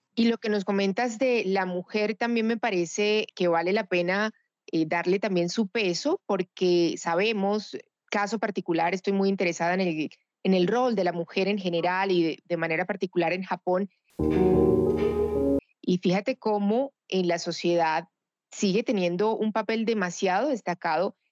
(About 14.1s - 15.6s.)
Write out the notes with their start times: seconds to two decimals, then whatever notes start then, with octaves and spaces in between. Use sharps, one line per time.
14.19 D#2
14.36 F#3
14.53 D#2
14.68 D#2
14.86 G#4
15.02 G#4
15.19 G#4
15.35 C#4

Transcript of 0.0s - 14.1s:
Y lo que nos comentas de la mujer también me parece que vale la pena eh, darle también su peso porque sabemos, caso particular, estoy muy interesada en el en el rol de la mujer en general y de, manera particular en Japón.